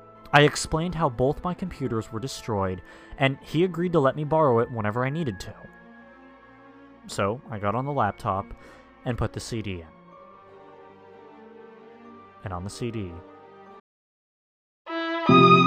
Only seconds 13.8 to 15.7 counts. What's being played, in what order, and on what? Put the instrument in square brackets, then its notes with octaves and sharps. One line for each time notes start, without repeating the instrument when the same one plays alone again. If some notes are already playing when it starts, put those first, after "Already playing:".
[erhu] E4
[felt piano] C3 F3 [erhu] D#6